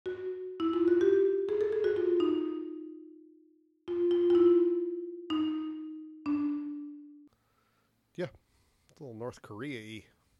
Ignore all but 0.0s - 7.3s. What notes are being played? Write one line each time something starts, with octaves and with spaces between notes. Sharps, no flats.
F#4
E4
F4
F#4
G4
G#4
A4
G#4
F#4
F4
D#4
F4
F4
F4
E4
D#4
D4